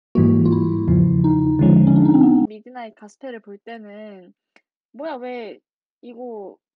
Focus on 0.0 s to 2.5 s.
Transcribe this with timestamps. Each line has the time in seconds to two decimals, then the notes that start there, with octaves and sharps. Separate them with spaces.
0.15 G#2 E3 G3 A#3 F#4
0.45 F4
0.52 E4
0.88 E2 C#3 F3
1.24 D#4
1.59 D3 F3 G#3 C#4
1.87 C#4
1.96 D4
2.05 D#4
2.14 C4
2.23 B3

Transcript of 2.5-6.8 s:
미드나잇 가스펠을 볼 때는 뭐야 왜 이거